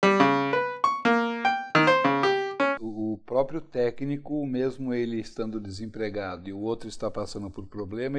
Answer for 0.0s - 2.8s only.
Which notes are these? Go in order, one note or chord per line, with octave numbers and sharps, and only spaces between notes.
G3
C#3
B4
C#6
A#3
G5
D#3
C5
C#3
G4
C#4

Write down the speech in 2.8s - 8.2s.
O, o, próprio técnico, mesmo ele estando desempregado e o outro está passando por problema,